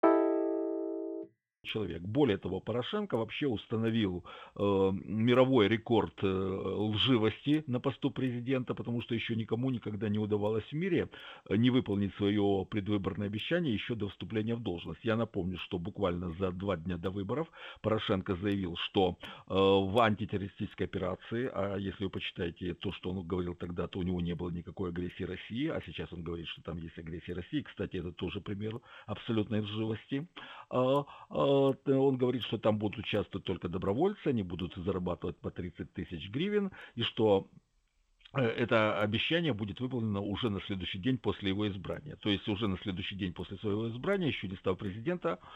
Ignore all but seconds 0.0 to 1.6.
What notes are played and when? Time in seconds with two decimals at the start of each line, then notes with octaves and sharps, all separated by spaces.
0.03 E4 G4 A4 D#5